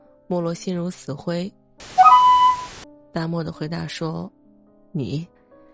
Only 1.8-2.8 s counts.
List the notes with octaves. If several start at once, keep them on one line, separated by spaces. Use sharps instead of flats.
F#5
D#6
B5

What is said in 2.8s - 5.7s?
淡漠的回答说：“你。”